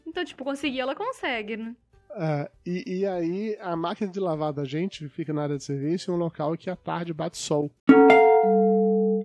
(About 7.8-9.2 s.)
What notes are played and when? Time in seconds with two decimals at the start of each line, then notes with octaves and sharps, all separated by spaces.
7.89 C#4 A4 F#5 A#5
8.10 F5
8.43 G3 A4